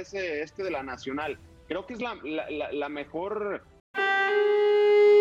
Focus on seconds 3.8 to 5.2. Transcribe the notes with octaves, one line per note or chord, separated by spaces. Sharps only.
G4
G#4